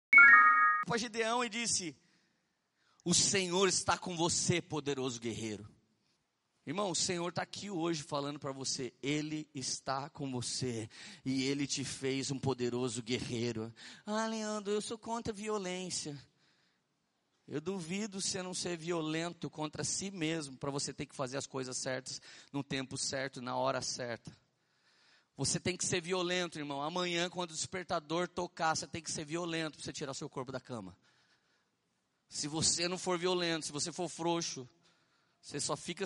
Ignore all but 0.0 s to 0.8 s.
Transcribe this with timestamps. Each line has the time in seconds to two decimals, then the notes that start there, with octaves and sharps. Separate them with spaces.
0.13 C#7
0.18 F6
0.23 G#6
0.28 A#6
0.33 D#6